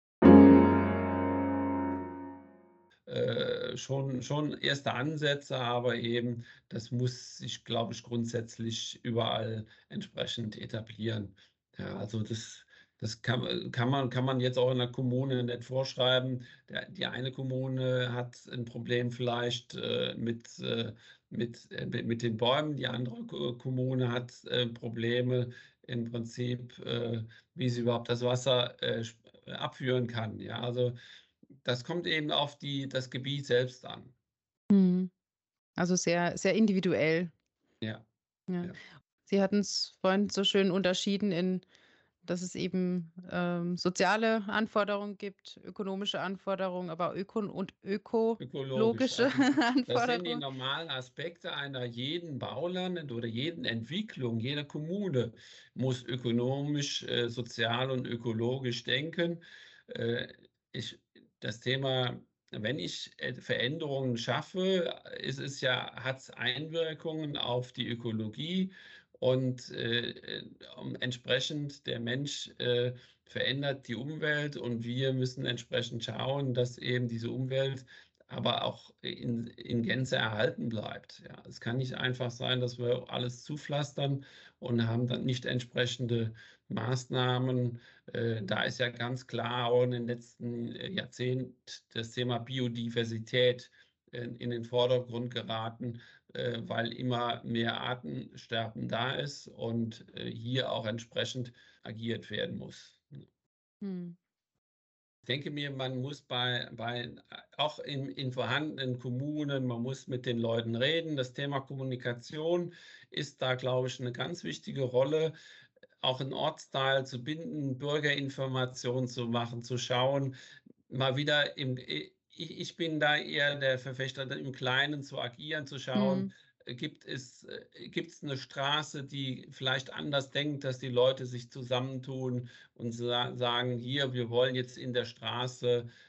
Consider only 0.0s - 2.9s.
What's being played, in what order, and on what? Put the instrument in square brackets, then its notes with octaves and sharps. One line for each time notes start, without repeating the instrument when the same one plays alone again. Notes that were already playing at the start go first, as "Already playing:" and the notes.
[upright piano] F#2 F3 G#3 A#3 C#4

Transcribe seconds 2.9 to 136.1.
äh, schon, schon erste Ansätze, aber eben das muss sich, glaube ich, grundsätzlich überall entsprechend etablieren. Ja, also das das kann, kann, man, kann man jetzt auch in der Kommune nicht vorschreiben. Der, die eine Kommune hat ein Problem vielleicht äh, mit, äh, mit, äh, mit den Bäumen, die andere Kommune hat äh, Probleme im Prinzip, äh, wie sie überhaupt das Wasser äh, abführen kann. Ja, also das kommt eben auf die, das Gebiet selbst an. Mhm. Also sehr, sehr individuell. Ja. ja. ja. Sie hatten es vorhin so schön unterschieden in dass es eben ähm, soziale Anforderungen gibt, ökonomische Anforderungen, aber öko und ökologische Anforderungen. Das sind die normalen Aspekte einer jeden Bauland oder jeden Entwicklung, jeder Kommune muss ökonomisch, äh, sozial und ökologisch denken. Äh, ich, das Thema wenn ich äh, Veränderungen schaffe, ist es ja, hat es Einwirkungen auf die Ökologie und äh, entsprechend der Mensch äh, verändert die Umwelt und wir müssen entsprechend schauen, dass eben diese Umwelt aber auch in, in Gänze erhalten bleibt. Ja, es kann nicht einfach sein, dass wir alles zupflastern und haben dann nicht entsprechende Maßnahmen. Äh, da ist ja ganz klar auch in den letzten Jahrzehnten das Thema Biodiversität in, in den Vordergrund geraten, äh, weil immer mehr Artensterben da ist und äh, hier auch entsprechend agiert werden muss. Hm. Ich denke mir, man muss bei, bei auch in, in vorhandenen Kommunen, man muss mit den Leuten reden. Das Thema Kommunikation ist da, glaube ich, eine ganz wichtige Rolle auch einen Ortsteil zu binden, Bürgerinformationen zu machen, zu schauen, mal wieder im, ich, ich bin da eher der Verfechter, im Kleinen zu agieren, zu schauen, mhm. gibt es äh, gibt es eine Straße, die vielleicht anders denkt, dass die Leute sich zusammentun und sagen, hier, wir wollen jetzt in der Straße